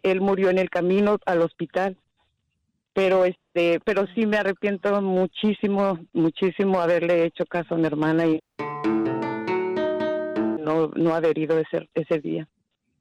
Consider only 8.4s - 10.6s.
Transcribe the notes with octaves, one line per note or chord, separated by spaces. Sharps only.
D3
A2
C3
D4
F#3
D#4
D#4
A2